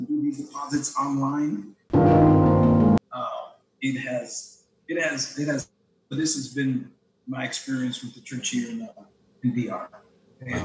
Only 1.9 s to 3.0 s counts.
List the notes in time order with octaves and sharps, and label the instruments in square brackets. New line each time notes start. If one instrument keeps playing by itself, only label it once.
[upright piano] G#1 G2 D#3 [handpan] F4
[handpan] D#4
C4
A#3
A#3
G#3